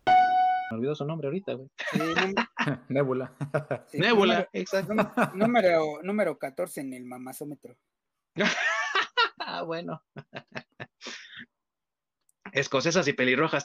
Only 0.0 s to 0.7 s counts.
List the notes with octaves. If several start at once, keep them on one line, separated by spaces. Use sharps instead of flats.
F#5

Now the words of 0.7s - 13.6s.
me olvidó su nombre ahorita, güey. Nebula. Nebula, exacto. Número, número 14 en el mamazómetro. ah, bueno. Escocesas y pelirrojas